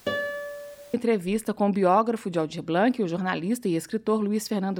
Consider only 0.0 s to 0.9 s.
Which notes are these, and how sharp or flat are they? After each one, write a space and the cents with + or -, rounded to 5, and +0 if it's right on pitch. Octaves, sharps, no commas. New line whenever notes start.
D5 -30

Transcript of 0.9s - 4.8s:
entrevista com o biógrafo de Aldir Blanc, o jornalista e escritor Luiz Fernando